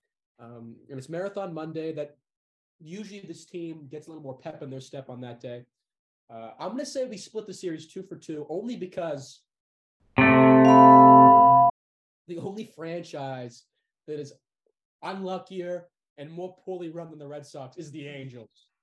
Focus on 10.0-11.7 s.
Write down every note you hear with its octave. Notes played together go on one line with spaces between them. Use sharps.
C3 A3
F5 B5